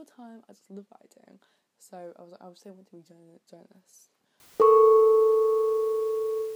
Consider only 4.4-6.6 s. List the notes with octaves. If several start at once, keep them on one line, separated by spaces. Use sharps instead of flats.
A4 A#4 C#6